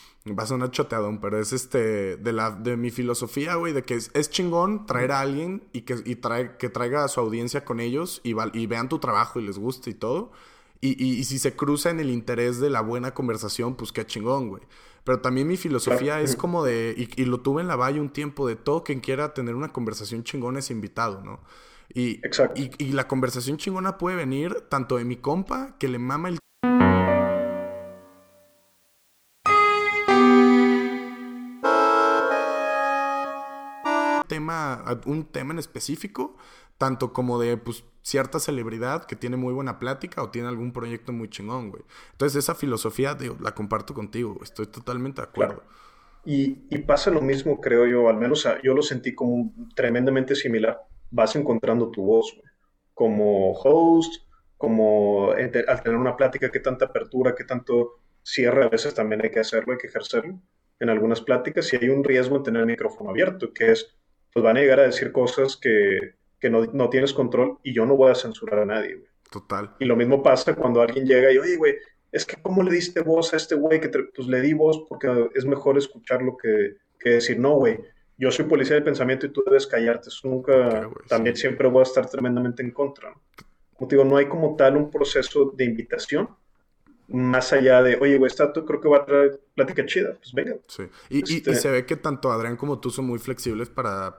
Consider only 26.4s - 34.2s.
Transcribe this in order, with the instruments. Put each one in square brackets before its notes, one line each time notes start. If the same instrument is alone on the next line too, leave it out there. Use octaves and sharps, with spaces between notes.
[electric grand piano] B3
F#2
D5
[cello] G#4 [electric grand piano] D#6
[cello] B3 [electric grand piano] G4 G5
[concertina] C#4 E4 A4 A#4 C5
C#4 D#5 G#5
D4 E4 A#5 D6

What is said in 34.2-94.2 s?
tema, un tema en específico, tanto como de, pues, cierta celebridad que tiene muy buena plática o tiene algún proyecto muy chingón, güey. Entonces esa filosofía, digo, la comparto contigo, estoy totalmente de acuerdo. Y, y, pasa lo mismo, creo yo, al menos yo lo sentí como tremendamente similar. Vas encontrando tu voz, güey. Como host, como al tener una plática, qué tanta apertura, qué tanto cierre, a veces también hay que hacerlo, hay que ejercerlo en algunas pláticas. Y hay un riesgo en tener el micrófono abierto, que es, pues van a llegar a decir cosas que que no, no, tienes control y yo no voy a censurar a nadie, güey. Total. Y lo mismo pasa cuando alguien llega y, oye, güey, es que ¿cómo le diste voz a este güey? Que pues le di voz porque es mejor escucharlo que, que decir, no, güey, yo soy policía del pensamiento y tú debes callarte. Eso nunca, también siempre voy a estar tremendamente en contra. Como te digo, no hay como tal un proceso de invitación más allá de, oye, güey, esta creo que va a traer plática chida, pues venga. Sí, y, y, este se ve que tanto Adrián como tú son muy flexibles para,